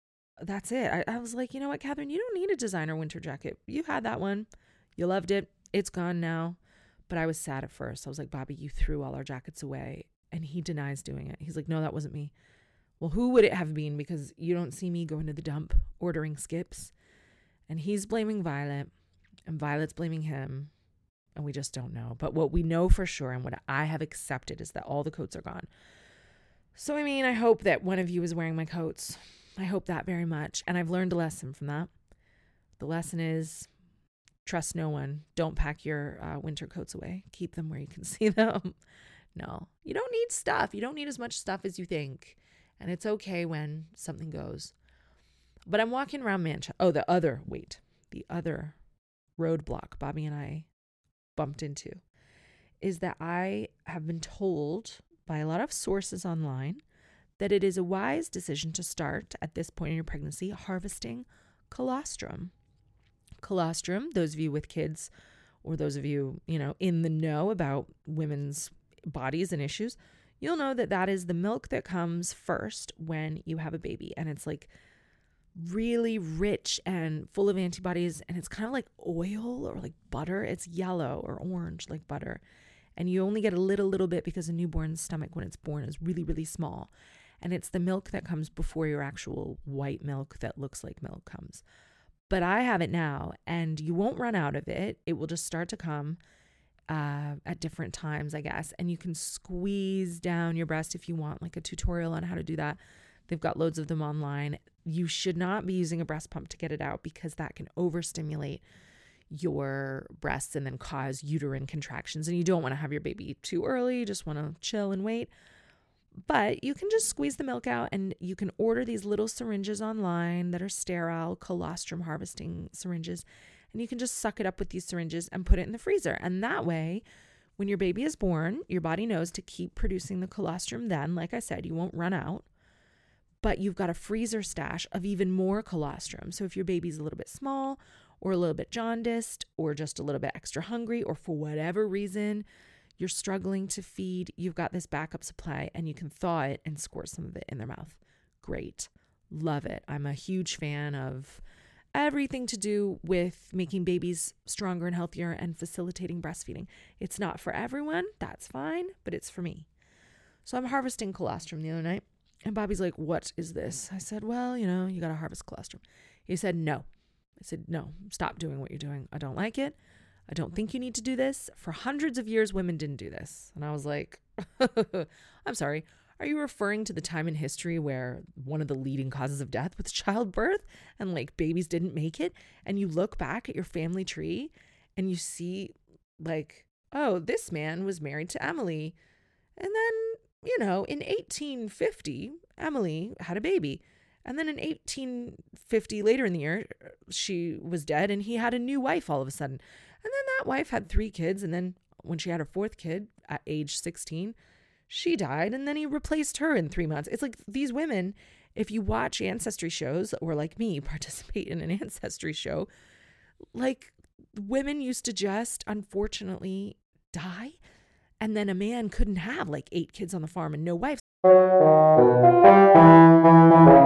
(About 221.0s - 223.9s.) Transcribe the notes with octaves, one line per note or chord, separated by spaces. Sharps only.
F#3
D#3
B2
F4
G3
E3
E3
E3
C#3